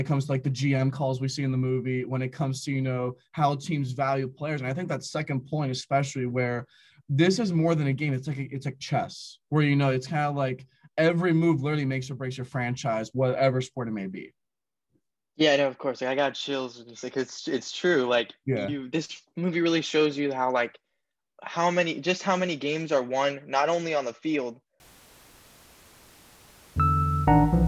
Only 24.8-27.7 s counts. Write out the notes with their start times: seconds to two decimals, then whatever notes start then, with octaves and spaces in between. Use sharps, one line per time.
26.76 E2 D3 E6
27.27 A1 D#3 D4 F#5 A#5
27.53 B1 E3 F3